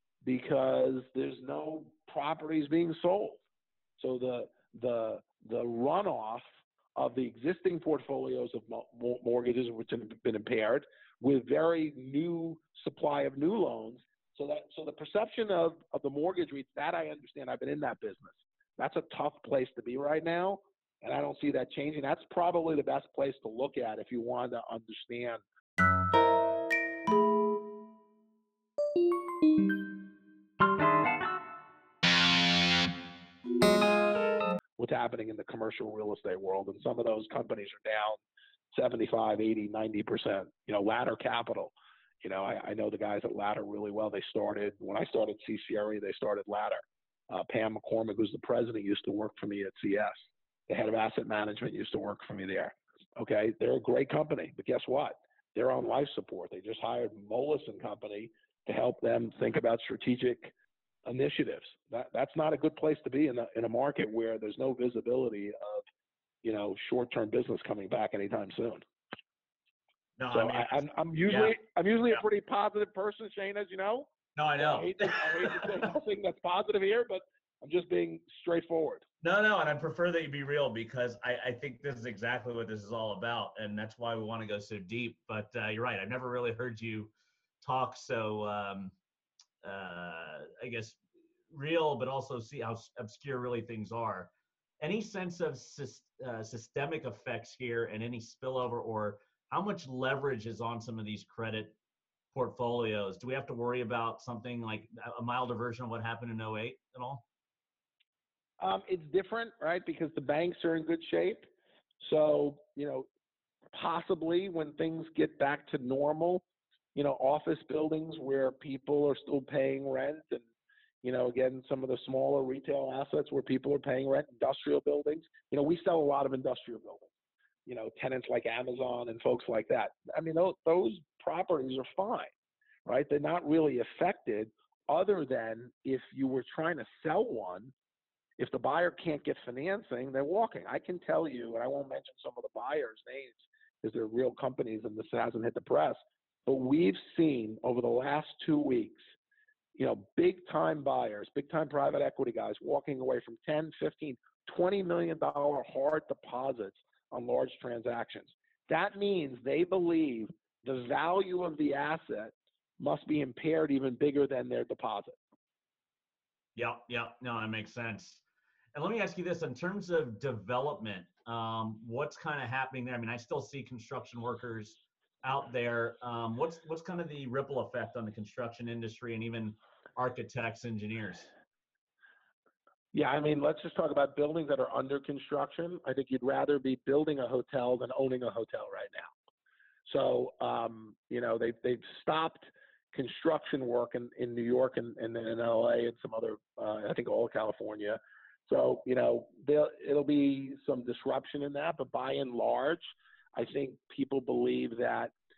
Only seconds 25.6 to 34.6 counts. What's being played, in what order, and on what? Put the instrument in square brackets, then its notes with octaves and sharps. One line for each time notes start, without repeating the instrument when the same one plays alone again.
[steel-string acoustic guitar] F#2 [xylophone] E6 F#6 B6
[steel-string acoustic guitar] E4 C5 D#5 [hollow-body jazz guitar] A#4
[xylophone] A#6 D7
[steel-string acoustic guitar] A3 [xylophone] G#4 B5
[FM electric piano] D5
F4
C#6
C6
D#4
G3
G6
[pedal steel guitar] G3 C6 F6
D#3 D4 G#4 E5 C6
B3 F5 F#5 A5
F#4 A5 E6
[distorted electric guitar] F2
[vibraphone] B3 F4 F#4
[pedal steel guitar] F#3 [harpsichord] G#3
[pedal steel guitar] F4 G#5 D#6 [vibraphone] D#5
[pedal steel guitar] A4 A#4
[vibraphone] F#3 C5 [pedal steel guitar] A5 D#6 E6